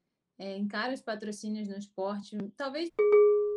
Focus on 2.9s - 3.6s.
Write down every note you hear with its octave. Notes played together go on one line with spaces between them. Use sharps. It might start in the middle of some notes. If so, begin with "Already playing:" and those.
G#4
G#4